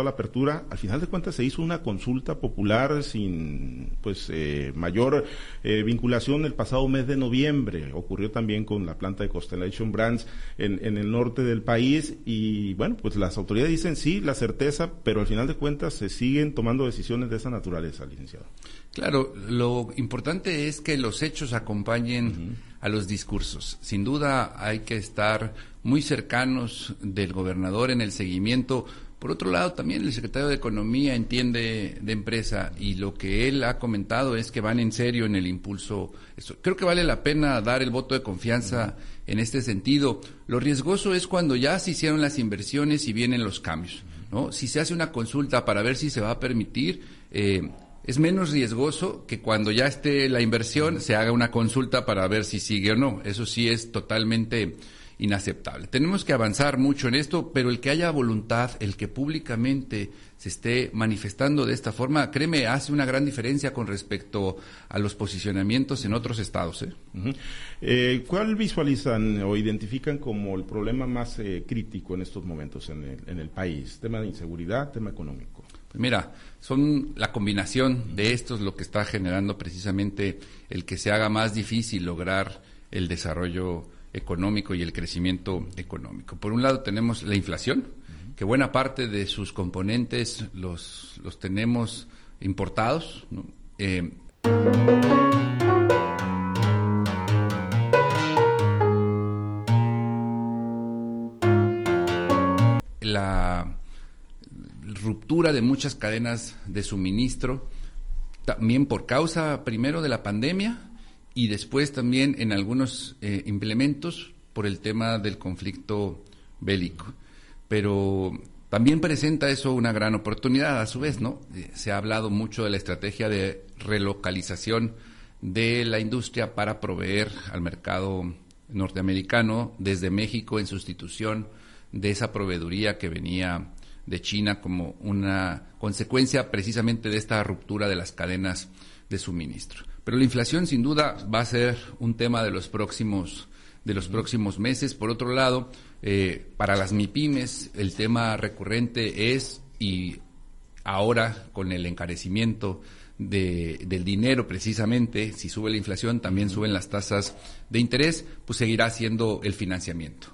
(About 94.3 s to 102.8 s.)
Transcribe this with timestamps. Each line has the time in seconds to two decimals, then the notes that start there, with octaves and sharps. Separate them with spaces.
94.44 G#2 A#3
94.66 B3
94.73 A#2
94.88 B3
95.02 C#3
95.10 C#4
95.32 B2
95.60 G#2 F4
95.68 F#4
95.75 F4
95.89 F2 B4
96.19 F#2
96.55 A#2
96.63 G#2
97.06 F#2
97.28 G#2
97.50 F#2
97.72 A#2
97.93 C#3 B4
98.10 F3
98.15 D#3
98.37 B2 A#4
98.59 G#2
98.80 G#4
99.68 A#2
101.42 G#2 F4
101.86 F2 F4
102.07 F2
102.29 F#2 C#4
102.58 A#2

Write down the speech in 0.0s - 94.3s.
la apertura, al final de cuentas se hizo una consulta popular sin pues eh, mayor eh, vinculación el pasado mes de noviembre. Ocurrió también con la planta de Constellation Brands en, en, el norte del país y bueno, pues las autoridades dicen sí, la certeza, pero al final de cuentas se siguen tomando decisiones de esa naturaleza, licenciado. Claro, lo importante es que los hechos acompañen a los discursos. Sin duda hay que estar muy cercanos del gobernador en el seguimiento. Por otro lado, también el secretario de Economía entiende de empresa y lo que él ha comentado es que van en serio en el impulso. Creo que vale la pena dar el voto de confianza en este sentido. Lo riesgoso es cuando ya se hicieron las inversiones y vienen los cambios. ¿no? Si se hace una consulta para ver si se va a permitir, eh, es menos riesgoso que cuando ya esté la inversión se haga una consulta para ver si sigue o no. Eso sí es totalmente inaceptable. Tenemos que avanzar mucho en esto, pero el que haya voluntad, el que públicamente se esté manifestando de esta forma, créeme, hace una gran diferencia con respecto a los posicionamientos en otros estados. ¿eh? eh cuál visualizan o identifican como el problema más eh, crítico en estos momentos en el, en el país? ¿Tema de inseguridad, tema económico? Pues mira, son la combinación de estos lo que está generando precisamente el que se haga más difícil lograr el desarrollo económico y el crecimiento económico. Por un lado tenemos la inflación, que buena parte de sus componentes los, los tenemos importados. Eh,